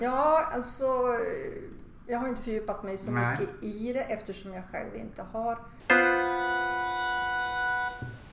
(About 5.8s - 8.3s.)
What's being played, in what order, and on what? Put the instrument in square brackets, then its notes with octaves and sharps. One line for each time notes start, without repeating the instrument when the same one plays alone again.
[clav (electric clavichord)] B3 F4 C5 [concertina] B4 F#5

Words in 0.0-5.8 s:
Ja, alltså jag har inte fördjupat mig så Nej. mycket i det eftersom jag själv inte har